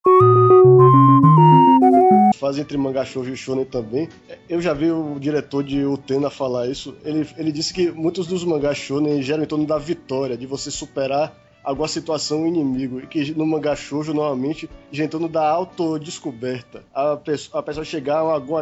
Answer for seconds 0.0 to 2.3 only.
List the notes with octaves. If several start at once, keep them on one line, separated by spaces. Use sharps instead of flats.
F#4 C#6
A#2 D#6
F#4
F#4
C3
C3 C6
C#4
C#4
D#3 C6
F4 A#5
C4
C4
F#4 F#5
F5
F#4 F#5
G#3